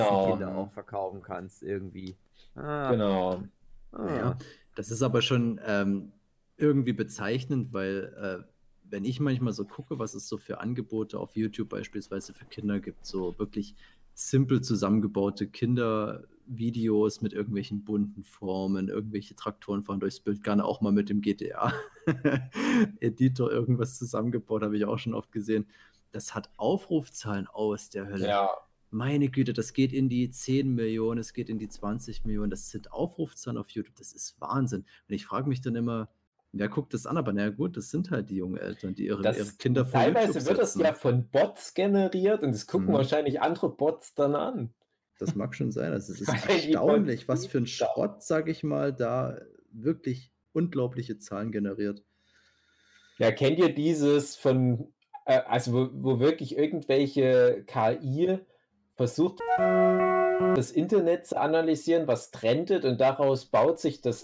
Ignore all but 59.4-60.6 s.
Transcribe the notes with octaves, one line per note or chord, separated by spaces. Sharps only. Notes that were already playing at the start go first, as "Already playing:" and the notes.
Already playing: A#4
F#5
F#3 E5
F#4 E5
F#3 E5